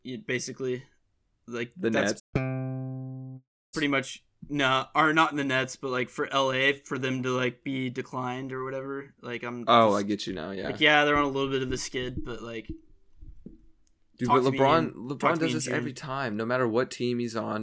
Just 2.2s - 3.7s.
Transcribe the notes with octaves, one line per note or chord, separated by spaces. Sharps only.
C3